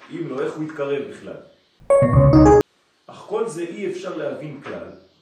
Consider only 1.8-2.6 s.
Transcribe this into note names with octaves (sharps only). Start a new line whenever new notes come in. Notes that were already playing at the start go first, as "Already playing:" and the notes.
C#5
B2
C#2
D#4
G#4